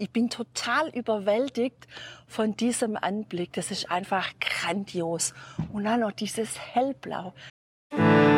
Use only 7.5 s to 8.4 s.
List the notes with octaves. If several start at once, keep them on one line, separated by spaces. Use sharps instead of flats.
A2 D3 E3 D4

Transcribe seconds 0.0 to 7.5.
Ich bin total überwältigt von diesem Anblick. Das ist einfach grandios. Und dann noch dieses Hellblau,